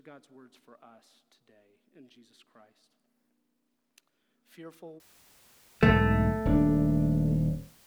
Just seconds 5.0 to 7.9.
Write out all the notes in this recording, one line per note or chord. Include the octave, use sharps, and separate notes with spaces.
B1 G#2 D3 A3
D#1 C#4 D4